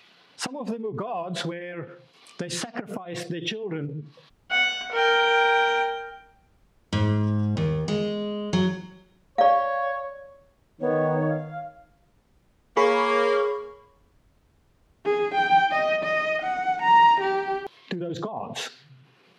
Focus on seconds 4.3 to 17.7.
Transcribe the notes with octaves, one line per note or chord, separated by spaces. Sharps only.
F#5
A#4 G5
G#2
D#2
G#3
F#3
C#5 D5 F5
D#3 B3 C#5
F5
A#3 G#4 C#5 B5 C#6
G#4
G5
D#5
D#5
F#5
A#5
G4